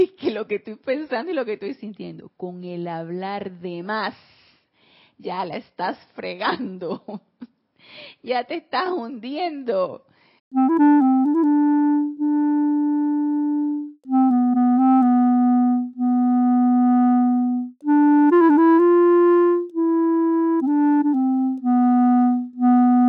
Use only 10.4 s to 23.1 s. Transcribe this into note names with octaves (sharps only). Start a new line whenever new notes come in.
C4
E4
D4
C4
D4
E4
D4
D4
C4
B3
B3
C4
B3
B3
D4
F4
E4
D4
E4
F4
E4
C4
D4
D4
C4
B3
B3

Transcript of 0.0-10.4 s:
que lo que estoy pensando y lo que estoy sintiendo. Con el hablar de más, ya la estás fregando. Ya te estás hundiendo.